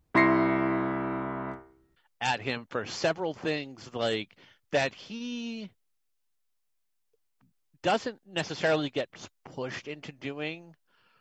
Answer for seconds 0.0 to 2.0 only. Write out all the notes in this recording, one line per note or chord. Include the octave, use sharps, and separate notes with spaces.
C2 E4 C6 A#6 C7 C#7